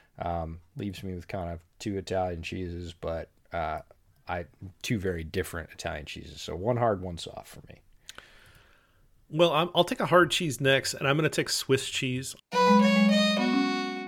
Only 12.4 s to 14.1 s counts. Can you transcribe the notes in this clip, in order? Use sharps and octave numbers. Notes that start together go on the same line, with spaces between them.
F#3 B4
G#3
F#3 C#5
G#3
D#5
B3 F#4
C#4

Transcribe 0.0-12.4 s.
Um, leaves me with kind of two Italian cheeses, but uh, I two very different Italian cheeses. So one hard, one soft for me. Well, i will take a hard cheese next, and I'm going to take Swiss cheese.